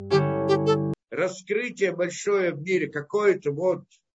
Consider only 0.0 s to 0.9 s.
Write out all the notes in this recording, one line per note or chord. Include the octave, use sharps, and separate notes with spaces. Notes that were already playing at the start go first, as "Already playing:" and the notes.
Already playing: G2
D3 G3 C#4 E4 G4
G4
A4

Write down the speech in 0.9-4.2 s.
раскрытие большое в мире, какое-то вот